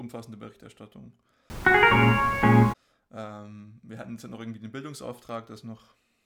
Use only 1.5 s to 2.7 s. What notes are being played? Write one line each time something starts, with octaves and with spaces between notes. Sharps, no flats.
F#4
G#4
A#4
A#2 G#3 C#4 C#5
A#2 G#3 C#4